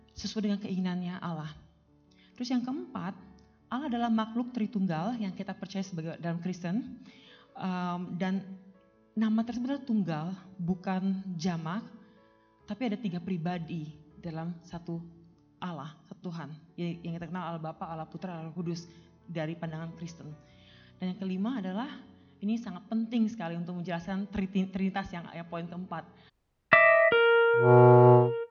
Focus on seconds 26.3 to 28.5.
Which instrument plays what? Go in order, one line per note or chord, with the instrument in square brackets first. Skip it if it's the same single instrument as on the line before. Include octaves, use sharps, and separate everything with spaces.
[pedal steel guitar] D#5 E5 D6
A#4
[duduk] B2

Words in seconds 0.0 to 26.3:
sesuai dengan keinginannya Allah. Terus yang keempat, Allah adalah makhluk Tritunggal yang kita percaya sebagai dalam Kristen um, dan nama tersebut adalah tunggal, bukan jamak, tapi ada tiga pribadi dalam satu Allah, satu Tuhan yang kita kenal Allah Bapa, Allah Putra, Allah Kudus dari pandangan Kristen. Dan yang kelima adalah ini sangat penting sekali untuk menjelaskan Trinitas yang ya, poin keempat.